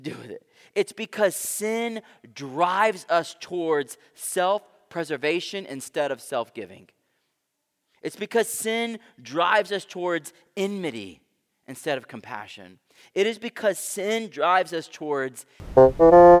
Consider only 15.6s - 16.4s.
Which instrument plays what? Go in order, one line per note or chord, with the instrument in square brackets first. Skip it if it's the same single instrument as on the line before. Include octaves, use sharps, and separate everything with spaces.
[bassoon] C3
E3
F3